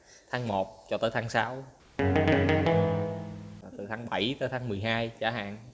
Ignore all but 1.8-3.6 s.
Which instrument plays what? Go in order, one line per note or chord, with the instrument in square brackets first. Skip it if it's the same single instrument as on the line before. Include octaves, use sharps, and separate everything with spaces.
[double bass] F#2 [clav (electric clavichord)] C#3
[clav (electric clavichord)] D#3
D#3
[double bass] F#2 [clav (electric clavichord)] C#3
[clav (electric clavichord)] D#3
[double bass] G#2 [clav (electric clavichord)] E3